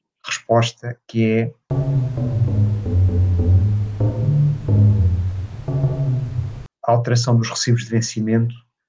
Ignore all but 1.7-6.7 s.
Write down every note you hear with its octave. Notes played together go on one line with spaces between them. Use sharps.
C#3
B2
B2
G#2
G#2
F#2
F#2
F2
F#2
G#2
A2
D3
G#2
F2
F#2
A2
C#3
C#3
C#3
B2
F#2
G#2